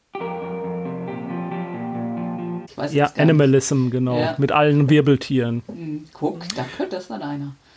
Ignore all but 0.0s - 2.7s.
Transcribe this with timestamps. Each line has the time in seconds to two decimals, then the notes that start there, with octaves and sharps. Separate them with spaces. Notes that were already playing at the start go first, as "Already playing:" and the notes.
0.15 G4
0.20 F2 A#4
0.42 F2
0.64 F2
0.85 C3
1.08 A#2 G4
1.30 F3
1.51 F3 G4
1.74 A#2
1.95 A#2
2.17 F3
2.39 F3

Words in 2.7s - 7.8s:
Ich weiß Ja, jetzt gar nicht. Animalism, genau. Ja. Mit allen Wirbeltieren. Hm, Guck, da könnte das dann einer.